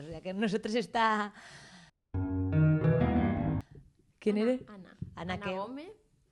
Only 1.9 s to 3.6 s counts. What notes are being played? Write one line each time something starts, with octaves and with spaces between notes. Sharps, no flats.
F#2
D#3
B2 E3
E2 G#3 A#3 B3
G2
G#1 C#2